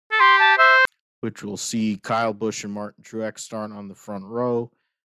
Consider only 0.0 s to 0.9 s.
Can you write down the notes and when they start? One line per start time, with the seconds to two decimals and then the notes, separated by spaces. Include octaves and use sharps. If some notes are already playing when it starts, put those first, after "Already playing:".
0.12 A4
0.19 G4 C6
0.39 A5
0.58 C5 E5